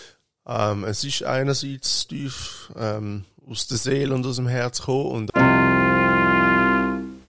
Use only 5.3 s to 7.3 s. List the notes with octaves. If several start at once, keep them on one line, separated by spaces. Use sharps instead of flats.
C2 F2 C3 F4